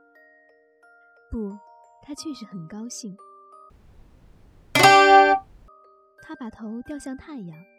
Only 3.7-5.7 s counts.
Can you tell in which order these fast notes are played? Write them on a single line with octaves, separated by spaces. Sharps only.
D4 F#4 G4